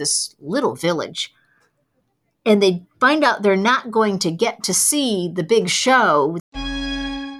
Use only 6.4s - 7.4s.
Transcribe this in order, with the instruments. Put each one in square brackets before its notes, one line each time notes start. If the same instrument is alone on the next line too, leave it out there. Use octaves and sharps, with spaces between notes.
[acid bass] F1 [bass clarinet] C#4 [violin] G#5 G#6